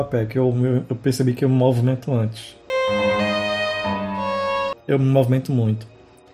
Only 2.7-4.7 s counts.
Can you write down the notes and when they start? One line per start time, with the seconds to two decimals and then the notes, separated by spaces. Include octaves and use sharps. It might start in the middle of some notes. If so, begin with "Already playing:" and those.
Already playing: C5
2.87 G#2
2.98 G2
3.09 G#2
3.20 D#5
3.84 G2
4.17 C#5